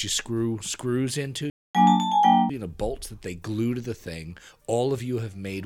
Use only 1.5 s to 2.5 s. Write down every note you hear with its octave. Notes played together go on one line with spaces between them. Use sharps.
F#3 A#3 D4 G#5
A5
A5
G#5
F#3 A#3 D4 G5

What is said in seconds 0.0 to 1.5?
you screw screws into,